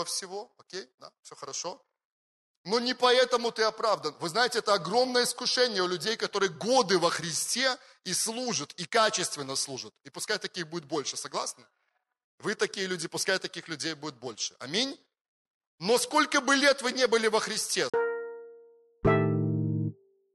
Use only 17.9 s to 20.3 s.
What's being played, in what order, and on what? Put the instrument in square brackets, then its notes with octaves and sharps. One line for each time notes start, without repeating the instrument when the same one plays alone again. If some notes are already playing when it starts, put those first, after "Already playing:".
[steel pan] A#4
[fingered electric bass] A2 D#3 [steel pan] G4 A4 E5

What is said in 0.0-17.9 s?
всего. Окей, да, все хорошо. Но не поэтому ты оправдан. Вы знаете, это огромное искушение у людей, которые годы во Христе и служат, и качественно служат. И пускай таких будет больше, согласны? Вы такие люди, пускай таких людей будет больше. Аминь. Но сколько бы лет вы не были во Христе,